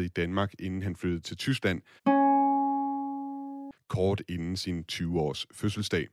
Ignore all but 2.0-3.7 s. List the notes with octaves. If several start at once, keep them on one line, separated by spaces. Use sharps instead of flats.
C#4